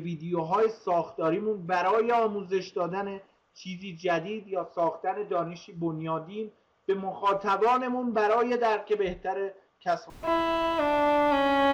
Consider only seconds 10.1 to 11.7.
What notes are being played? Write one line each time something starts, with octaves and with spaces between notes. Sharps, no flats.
E4
D4
C#4